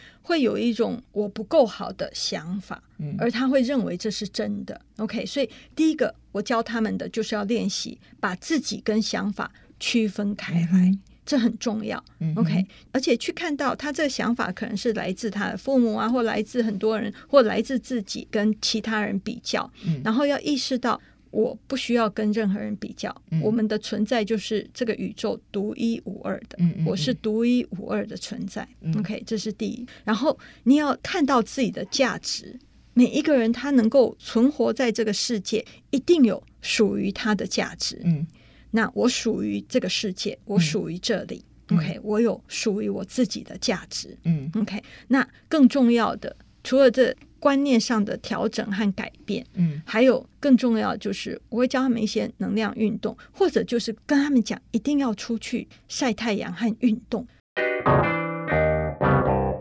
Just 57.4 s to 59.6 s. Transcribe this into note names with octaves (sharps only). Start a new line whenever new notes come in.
D4 F#4 G4 B4 D#5
B1 E2 A2 C#3 F3 G#3
E3 D4 C5 D5
D#2 D4 D#4
C2 F2 C#3 G3 B3
C2 G2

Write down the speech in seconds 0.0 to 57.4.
会有一种我不够好的想法，嗯、而他会认为这是真的。OK，所以第一个我教他们的就是要练习把自己跟想法区分开来，嗯、这很重要。嗯、OK，而且去看到他这个想法可能是来自他的父母啊，或来自很多人，或来自自己跟其他人比较，嗯、然后要意识到。我不需要跟任何人比较，嗯、我们的存在就是这个宇宙独一无二的。嗯嗯嗯、我是独一无二的存在。嗯、OK，这是第一。然后你要看到自己的价值。每一个人他能够存活在这个世界，一定有属于他的价值。嗯，那我属于这个世界，我属于这里。嗯、OK，我有属于我自己的价值。嗯，OK，那更重要的，除了这。观念上的调整和改变，嗯，还有更重要就是，我会教他们一些能量运动，或者就是跟他们讲，一定要出去晒太阳和运动。